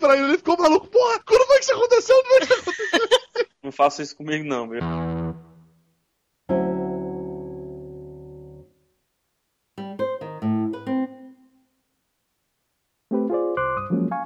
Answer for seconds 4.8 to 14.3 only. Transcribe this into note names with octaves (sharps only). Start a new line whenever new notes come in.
E2
D2 F#3 C4 C#4 E4 C5
G3
C5
D#3
A2
B4
C4
A3 C4 G4 B4
F4 G#4 C5 D5
C2 C5 C6 D6 F#6
G2 D#6
F3 F#3 G#3 A#3 C#4
F5 G#5 C#6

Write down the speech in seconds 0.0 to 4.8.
pra ele, ele ficou maluco: porra, quando foi que isso aconteceu? Onde foi que isso aconteceu? Não faça isso comigo não, viu?